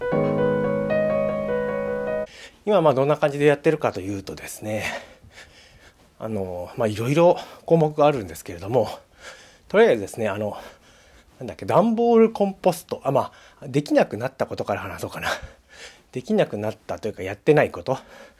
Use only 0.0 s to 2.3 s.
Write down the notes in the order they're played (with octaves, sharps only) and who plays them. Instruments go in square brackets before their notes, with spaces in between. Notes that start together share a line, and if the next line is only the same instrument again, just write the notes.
[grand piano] B4
G#2 D#3 G#3 B3 C#5
B4
C#5
D#5
C#5
C#5
B4
C#5
B4
D#5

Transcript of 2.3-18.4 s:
今まあどんな感じでやってるかというとですね、あの、まあいろいろ項目があるんですけれども、とりあえずですね、あの、なんだっけ、段ボールコンポスト。あ、まあ、できなくなったことから話そうかな。できなくなったというか、やってないこと。